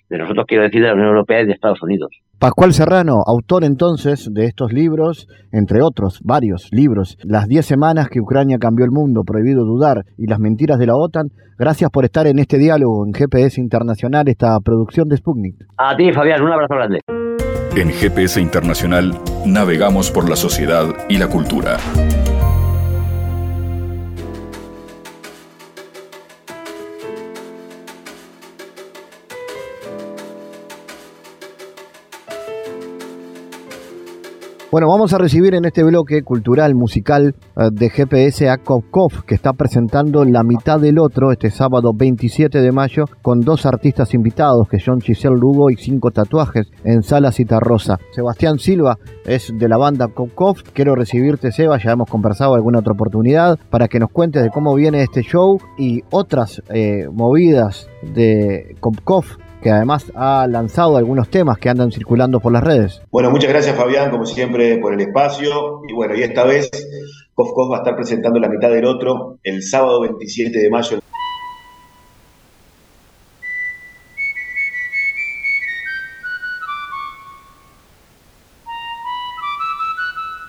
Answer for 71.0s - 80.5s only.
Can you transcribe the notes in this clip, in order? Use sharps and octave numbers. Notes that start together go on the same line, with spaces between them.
A#5
B5
B6
C#7
B6
B6
C#7
B6
C#7
D7
C#7
B6
A#6
G6
F#6
F#6
E6
D6
C#6
A#5
B5
E6
D6
E6
E6
F#6
E6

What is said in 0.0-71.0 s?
De nosotros quiero decir de la Unión Europea y de Estados Unidos. Pascual Serrano, autor entonces de estos libros, entre otros varios libros, Las 10 semanas que Ucrania cambió el mundo, Prohibido dudar y las mentiras de la OTAN, gracias por estar en este diálogo en GPS Internacional, esta producción de Sputnik. A ti, Fabián, un abrazo grande. En GPS Internacional navegamos por la sociedad y la cultura. Bueno, vamos a recibir en este bloque cultural, musical eh, de GPS a Kovkov, que está presentando La mitad del otro este sábado 27 de mayo con dos artistas invitados, que son Giselle Lugo y cinco tatuajes en Sala Citarrosa. Sebastián Silva es de la banda Kovkov. Quiero recibirte, Seba, ya hemos conversado alguna otra oportunidad, para que nos cuentes de cómo viene este show y otras eh, movidas de Kovkov que además ha lanzado algunos temas que andan circulando por las redes. Bueno, muchas gracias Fabián, como siempre, por el espacio. Y bueno, y esta vez Kof va a estar presentando la mitad del otro el sábado 27 de mayo en